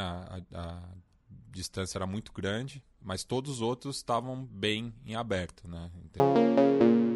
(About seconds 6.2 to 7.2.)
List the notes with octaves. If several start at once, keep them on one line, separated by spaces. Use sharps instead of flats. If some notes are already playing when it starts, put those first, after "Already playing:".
Already playing: C#3 F3
A#3
C#3
A#2